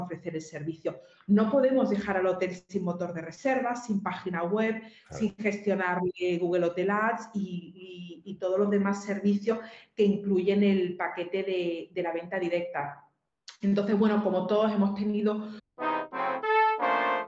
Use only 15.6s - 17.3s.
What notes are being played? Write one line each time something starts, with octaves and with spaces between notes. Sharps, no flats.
E2 C3 E3 B3 D#4
A2 C#3 F#3 C4
A4
F3 A3 A#3 C#4 D4 C5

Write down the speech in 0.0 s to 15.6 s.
a ofrecer el servicio. No podemos dejar al hotel sin motor de reservas, sin página web, sin gestionar Google Hotel Ads y, todos los demás servicios que incluyen el paquete de la venta directa. Entonces, bueno, como todos hemos tenido